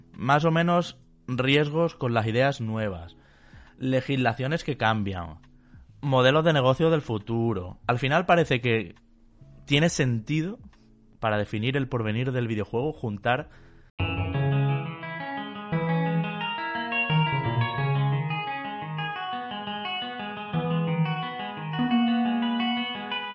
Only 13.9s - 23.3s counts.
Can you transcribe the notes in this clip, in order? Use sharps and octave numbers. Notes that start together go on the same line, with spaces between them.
F#2 E3
F#2 E3
C#3 C#4
G#3
E3
E3
E4
C#4
G#3
G#3
E3 E4
C#4
G#3
G#3
A#4
E4
A#3
C#5
D#3 A#4
E4
C#3
A#2 A#3
B2
C#5
C#3 C#4
G#3
D#3
G#4
C#4
G#3
D#3
G#4
F#4
B3
G#3
G#3
F#4
B3
G#3
G#3
E3 B3
G#3
D#3
F#4
B3
G#3
D#3
F#4
B3
A#3 F#4
B3
G#3
B4
F#4
B3
G#3
B4